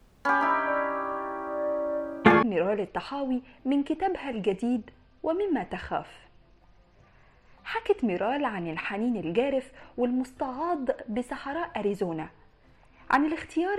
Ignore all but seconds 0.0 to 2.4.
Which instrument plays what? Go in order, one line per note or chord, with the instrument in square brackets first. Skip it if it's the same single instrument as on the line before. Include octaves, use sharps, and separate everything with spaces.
[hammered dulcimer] C#4 G4 [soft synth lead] B5
[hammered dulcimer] D#4 E4
[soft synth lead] D5
[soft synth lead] E3 [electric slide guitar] A3 F4 G#4 [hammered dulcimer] D5 G#5 C#6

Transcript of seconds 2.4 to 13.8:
ميرال الطحاوي من كتابها الجديد ومما تخاف. حكت ميرال عن الحنين الجارف والمستعاض بصحراء أريزونا عن الاختيار